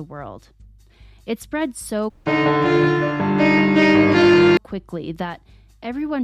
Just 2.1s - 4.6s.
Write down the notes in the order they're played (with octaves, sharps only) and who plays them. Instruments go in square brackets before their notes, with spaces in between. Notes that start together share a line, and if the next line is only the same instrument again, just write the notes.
[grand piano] D3 [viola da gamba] D#4
[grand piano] D3
[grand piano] D3 [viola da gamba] F4
[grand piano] D3
D4
G2
[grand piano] D4 [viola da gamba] D#4
[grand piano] G2
[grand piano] G3 [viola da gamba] D#4
[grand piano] G#1
[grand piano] G2 [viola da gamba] F4
[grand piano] D#3